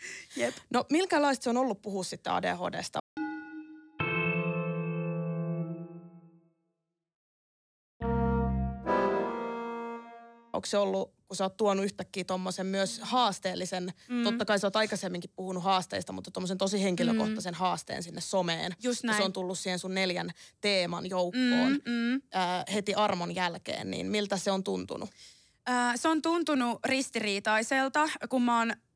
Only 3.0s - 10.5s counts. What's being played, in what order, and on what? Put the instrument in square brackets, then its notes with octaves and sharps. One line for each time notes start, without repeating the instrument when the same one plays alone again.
[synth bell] D#4
[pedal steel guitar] E3 F3 A4 C5
[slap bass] C2 [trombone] A#3
[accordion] F3 G3 G#3 B3 E4
A#3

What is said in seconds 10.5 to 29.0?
Onko se ollut, kun sä oot tuonut yhtäkkiä tuommoisen myös haasteellisen, mm. totta kai sä oot aikaisemminkin puhunut haasteista, mutta tuommoisen tosi henkilökohtaisen mm. haasteen sinne someen. Just näin. Ja se on tullut siihen sun neljän teeman joukkoon mm, mm. Äh, heti armon jälkeen, niin miltä se on tuntunut? Se on tuntunut ristiriitaiselta, kun mä oon